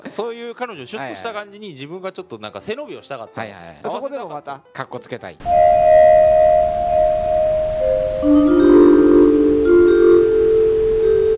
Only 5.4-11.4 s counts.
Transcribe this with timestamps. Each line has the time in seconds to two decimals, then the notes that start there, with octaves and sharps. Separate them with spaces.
5.46 F5
5.51 D#5
5.62 F5
5.73 D#5
5.85 D#5
5.96 F5
6.89 D#5
7.80 C5
8.23 D4
8.35 D#4
8.47 F4
8.60 G4
8.72 A4
9.65 F4
9.76 A4
9.88 G4
9.99 A4
11.00 A4
11.03 G4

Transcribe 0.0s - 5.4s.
そういう彼女シュッとした感じに自分がちょっとなんか背伸びをしたかった。のはいはいはい。そこでもまたかっこつけたい。